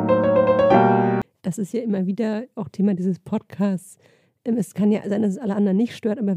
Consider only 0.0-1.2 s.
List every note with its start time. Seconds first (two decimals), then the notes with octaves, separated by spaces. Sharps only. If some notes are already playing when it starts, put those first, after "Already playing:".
Already playing: A2 F#3 A#3 D#4
0.09 C5
0.24 C#5
0.36 C5
0.47 C5
0.59 C#5
0.70 B2 G3 A#3 G5